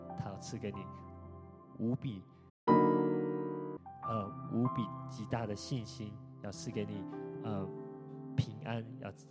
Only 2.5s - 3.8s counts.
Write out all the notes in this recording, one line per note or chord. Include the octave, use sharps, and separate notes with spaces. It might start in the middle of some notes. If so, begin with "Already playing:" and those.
D3 F#3 A#3 D#4 B5